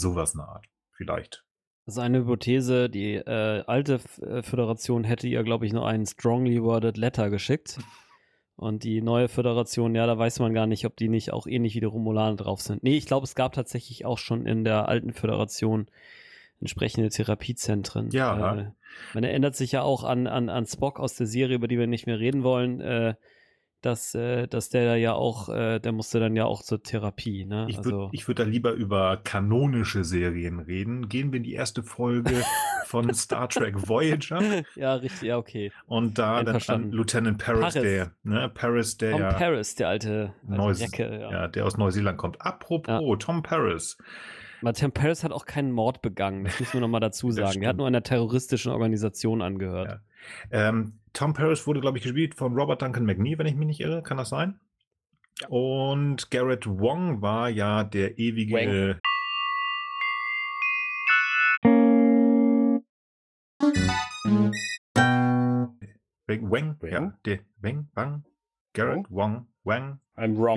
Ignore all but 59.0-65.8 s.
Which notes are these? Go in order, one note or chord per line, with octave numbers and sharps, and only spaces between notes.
C#6 D6 B6 F7
C7
D#7
E6 F#6 A6 C#7 E7
A#3 C#4
C#4 D4
G#1 F#2 F#6 A6 B6 D#7
F#5 A5 B5 D#6
D#6
A2 G#3
A#6 B6 D#7
B2 G5